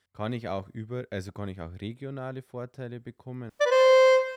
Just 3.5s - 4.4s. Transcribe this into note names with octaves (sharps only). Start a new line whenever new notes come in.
D5
B4
C5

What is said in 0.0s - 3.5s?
kann ich auch über, also kann ich auch regionale Vorteile bekommen.